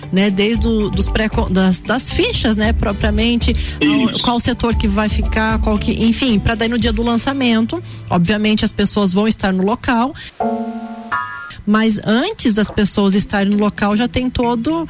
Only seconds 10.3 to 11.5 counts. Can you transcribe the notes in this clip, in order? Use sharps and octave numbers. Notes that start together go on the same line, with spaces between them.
A3 A#3 C#5 F5 F#5
B5 C#6 D#6 F6 G#6 A6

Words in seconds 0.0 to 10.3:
né? Desde dos pré das, das fichas, né? Propriamente, ao, qual setor que vai ficar, qual que, enfim, para daí no dia do lançamento, obviamente as pessoas vão estar no local,